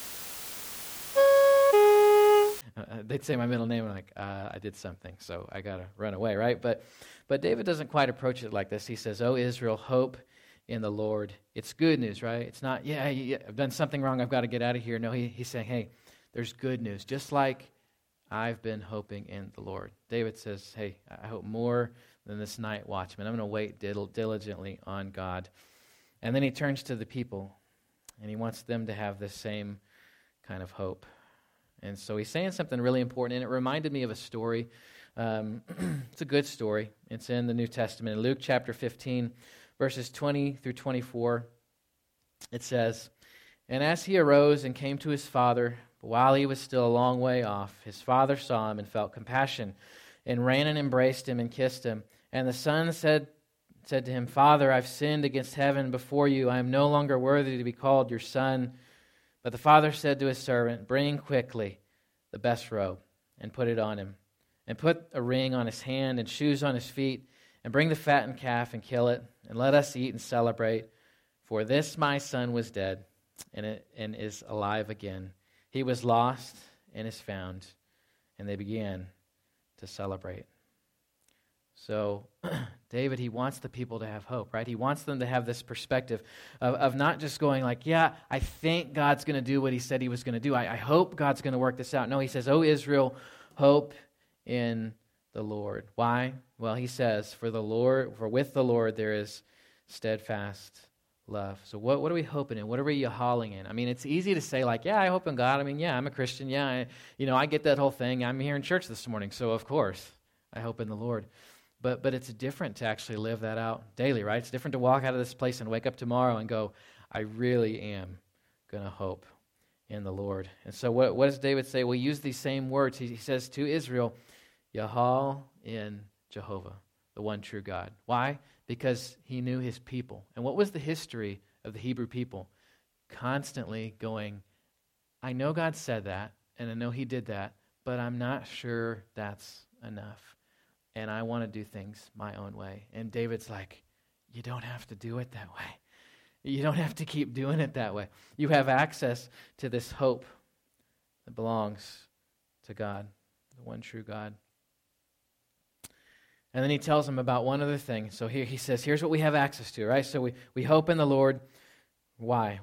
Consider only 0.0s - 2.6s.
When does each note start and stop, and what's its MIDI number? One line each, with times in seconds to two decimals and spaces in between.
1.17 1.71 73
1.72 2.49 68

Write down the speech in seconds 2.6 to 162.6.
uh, they'd say my middle name and I'm like, uh, I did something, so I got to run away, right? But, but David doesn't quite approach it like this. He says, Oh, Israel, hope in the Lord. It's good news, right? It's not, yeah, yeah I've done something wrong, I've got to get out of here. No, he, he's saying, Hey, there's good news. Just like I've been hoping in the Lord. David says, Hey, I hope more than this night watchman. I'm going to wait diligently on God. And then he turns to the people, and he wants them to have the same kind of hope. And so he's saying something really important, and it reminded me of a story. Um, it's a good story. It's in the New Testament. In Luke chapter 15, verses 20 through 24, it says, And as he arose and came to his father, but while he was still a long way off, his father saw him and felt compassion, and ran and embraced him and kissed him. And the son said, said to him, Father, I've sinned against heaven before you. I am no longer worthy to be called your son. But the father said to his servant, Bring quickly the best robe and put it on him, and put a ring on his hand and shoes on his feet, and bring the fattened calf and kill it, and let us eat and celebrate. For this my son was dead and, it, and is alive again he was lost and is found, and they began to celebrate. So, David, he wants the people to have hope, right? He wants them to have this perspective of, of not just going like, yeah, I think God's going to do what he said he was going to do. I, I hope God's going to work this out. No, he says, Oh, Israel, hope in the Lord. Why? Well, he says, For the Lord, for with the Lord there is steadfast love. So what, what are we hoping in? What are we hauling in? I mean, it's easy to say like, yeah, I hope in God. I mean, yeah, I'm a Christian. Yeah, I, you know, I get that whole thing. I'm here in church this morning, so of course I hope in the Lord. But but it's different to actually live that out daily, right? It's different to walk out of this place and wake up tomorrow and go, I really am to hope in the Lord. And so what, what does David say? We use these same words. He, he says to Israel, Yahal in Jehovah, the one true God. Why? because he knew his people. And what was the history of the Hebrew people? Constantly going, I know God said that, and I know he did that, but I'm not sure that's enough. And I want to do things my own way. And David's like, You don't have to do it that way. You don't have to keep doing it that way. You have access to this hope that belongs to God, the one true God. And then he tells them about one other thing. So here he says, here's what we have access to, right? So we, we hope in the Lord. Why?